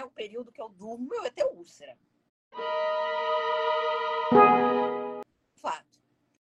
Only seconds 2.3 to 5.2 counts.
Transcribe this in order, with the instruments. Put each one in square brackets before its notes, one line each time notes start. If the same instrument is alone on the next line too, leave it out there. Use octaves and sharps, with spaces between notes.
[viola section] A#4 D#5 B5
[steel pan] B3 G#4